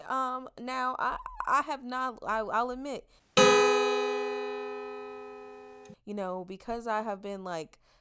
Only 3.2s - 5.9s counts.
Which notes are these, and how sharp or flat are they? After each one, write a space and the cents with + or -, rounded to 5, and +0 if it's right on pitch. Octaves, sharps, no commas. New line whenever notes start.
C4 -40 G#4 +0 B4 +0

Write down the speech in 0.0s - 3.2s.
Um. Now I I have not. I I'll admit.